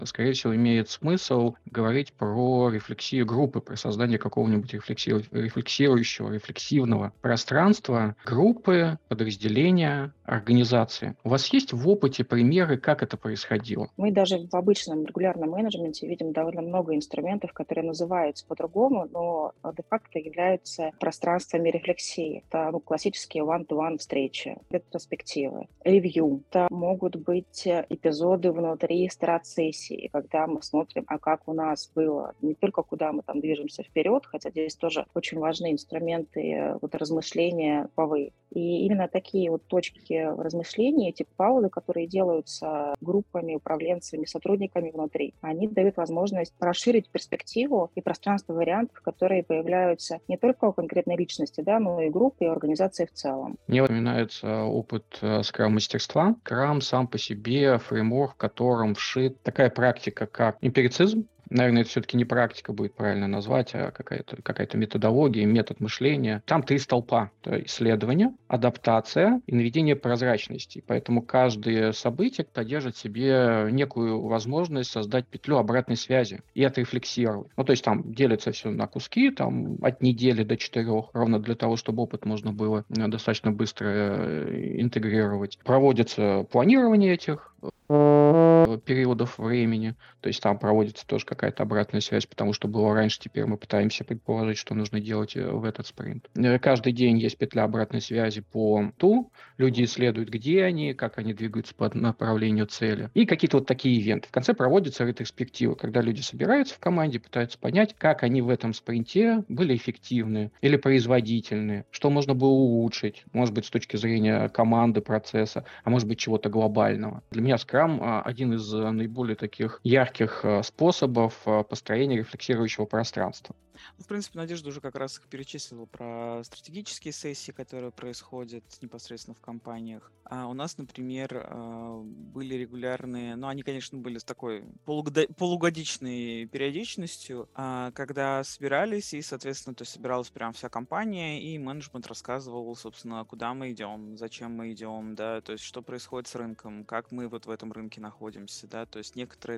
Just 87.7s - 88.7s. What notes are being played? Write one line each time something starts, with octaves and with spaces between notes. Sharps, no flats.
D3
E3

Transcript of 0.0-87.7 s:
скорее всего, имеет смысл говорить про рефлексию группы, про создание какого-нибудь рефлексирующего существующего рефлексивного пространства группы, подразделения, организации. У вас есть в опыте примеры, как это происходило? Мы даже в обычном регулярном менеджменте видим довольно много инструментов, которые называются по-другому, но де-факто являются пространствами рефлексии. Это ну, классические one-to-one встречи, ретроспективы, ревью. Это могут быть эпизоды внутри страт-сессии, когда мы смотрим, а как у нас было, не только куда мы там движемся вперед, хотя здесь тоже очень важны инструменты, вот, размышления типовые. И именно такие вот точки размышления, эти паузы, которые делаются группами, управленцами, сотрудниками внутри, они дают возможность расширить перспективу и пространство вариантов, которые появляются не только у конкретной личности, да, но и группы, и организации в целом. Мне вспоминается опыт э, скрам-мастерства. Скрам сам по себе фреймворк, в котором вшит такая практика, как эмпирицизм, наверное, это все-таки не практика будет правильно назвать, а какая-то какая методология, метод мышления. Там три столпа. Это исследование, адаптация и наведение прозрачности. Поэтому каждое событие содержит себе некую возможность создать петлю обратной связи и отрефлексировать. Ну, то есть там делится все на куски, там от недели до четырех, ровно для того, чтобы опыт можно было достаточно быстро э, интегрировать. Проводится планирование этих